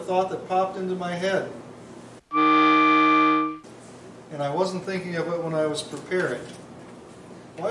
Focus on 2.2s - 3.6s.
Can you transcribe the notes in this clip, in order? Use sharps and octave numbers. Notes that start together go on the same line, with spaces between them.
D#3 D6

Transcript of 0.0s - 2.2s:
thought that popped into my head,